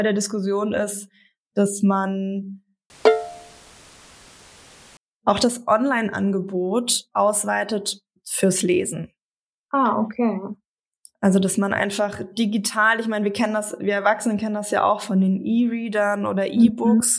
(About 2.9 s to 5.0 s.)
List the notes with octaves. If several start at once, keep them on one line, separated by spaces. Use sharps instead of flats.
A4 D#5 F5